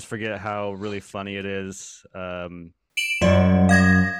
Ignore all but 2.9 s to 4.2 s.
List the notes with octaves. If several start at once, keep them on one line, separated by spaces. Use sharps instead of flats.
D7 E7 F#7
F#2 G3 D5 D#5
F5 G#6 A#6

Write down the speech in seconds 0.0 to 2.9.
forget how really funny it is. Um,